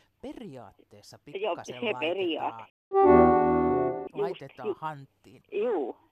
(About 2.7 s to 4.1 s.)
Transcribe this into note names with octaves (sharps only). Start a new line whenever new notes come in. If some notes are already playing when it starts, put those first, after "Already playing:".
G4
E2 D4 F#4
E2
C3